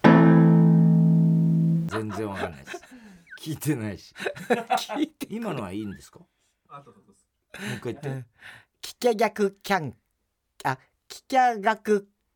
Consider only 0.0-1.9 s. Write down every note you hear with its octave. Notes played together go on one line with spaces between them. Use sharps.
E3 A3 C4 D#4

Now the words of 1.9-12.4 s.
全然わかんないです。聞いてないし。聞いて今のはいいんですか？もう一回言って。幾何学キャン、あ、幾何学